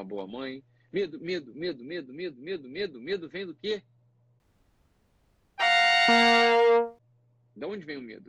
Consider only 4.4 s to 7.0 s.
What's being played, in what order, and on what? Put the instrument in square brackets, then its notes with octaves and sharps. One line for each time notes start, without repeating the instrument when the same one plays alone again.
[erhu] F5 [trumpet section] F#5 A#5
[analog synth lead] A#3